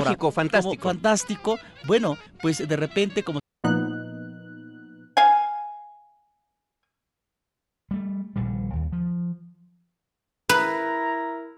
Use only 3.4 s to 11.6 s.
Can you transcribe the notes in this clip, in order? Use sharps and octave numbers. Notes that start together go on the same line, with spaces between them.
A#2 F3 B3 D#4 F#6
F5 G#5
G3 A3
D#1 A#1 D3 G3
D#2
F3
E4 A#4 B4 A#5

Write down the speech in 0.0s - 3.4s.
mágico, fantástico. como fantástico, bueno, pues de repente como